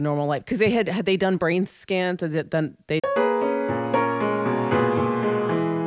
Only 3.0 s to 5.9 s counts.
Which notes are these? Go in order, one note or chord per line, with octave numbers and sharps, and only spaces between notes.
C#5
A#3 G#4 B4
C#4
A#2
C#4 A#4 C#5
G#3
B2
A#2 G#4 B4
A#2
G#3
E3